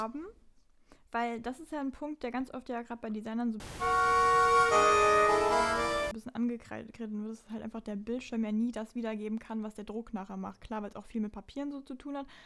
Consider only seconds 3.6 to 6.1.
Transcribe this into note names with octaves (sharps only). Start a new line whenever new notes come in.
A#4 F#5 C#6
G#3 D4 D#5
E4 G#4 A4
A#3 E4
D5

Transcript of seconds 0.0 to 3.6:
Farben? Weil das ist ja ein Punkt, der ganz oft ja gerade bei Designern so ein